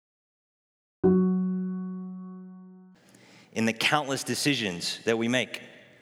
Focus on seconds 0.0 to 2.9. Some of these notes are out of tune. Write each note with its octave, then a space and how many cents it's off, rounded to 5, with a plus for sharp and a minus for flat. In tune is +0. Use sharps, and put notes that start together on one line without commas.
F#3 +0 F#4 +5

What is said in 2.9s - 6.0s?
in the countless decisions that we make